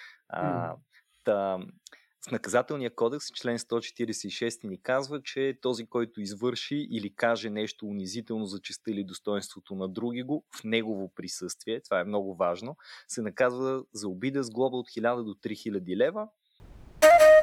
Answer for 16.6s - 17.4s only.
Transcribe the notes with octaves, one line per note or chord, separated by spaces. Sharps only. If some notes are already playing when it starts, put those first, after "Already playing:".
D#5
F5
D#5